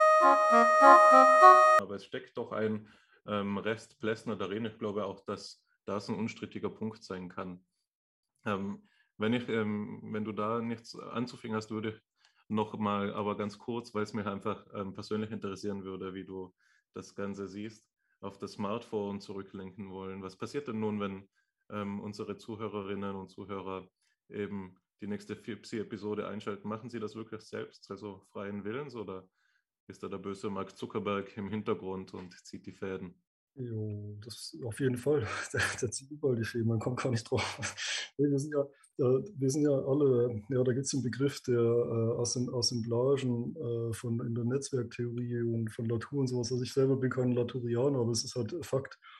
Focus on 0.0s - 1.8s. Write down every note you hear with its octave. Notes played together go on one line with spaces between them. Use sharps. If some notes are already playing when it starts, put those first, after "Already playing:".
Already playing: D#5
C#4 F4
A#3
C#4 F4
C4
F#4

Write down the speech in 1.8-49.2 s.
Aber es steckt doch ein ähm, Rest Plessner darin. Ich glaube auch, dass das ein unstrittiger Punkt sein kann. Ähm, wenn, ich, ähm, wenn du da nichts anzufangen hast, würde ich nochmal, aber ganz kurz, weil es mich einfach ähm, persönlich interessieren würde, wie du das Ganze siehst, auf das Smartphone zurücklenken wollen. Was passiert denn nun, wenn ähm, unsere Zuhörerinnen und Zuhörer eben die nächste FIPSI-Episode einschalten? Machen sie das wirklich selbst, also freien Willens, oder ist da der böse Mark Zuckerberg im Hintergrund und zieht die Fäden? Jo, das auf jeden Fall. Der, der zieht überall die Fäden, man kommt gar nicht drauf. Wir sind ja, wir sind ja alle, ja, da gibt es einen Begriff der äh, Assemblagen äh, von in der Netzwerktheorie und von Latour und sowas. Also ich selber bin kein Laturianer, aber es ist halt Fakt,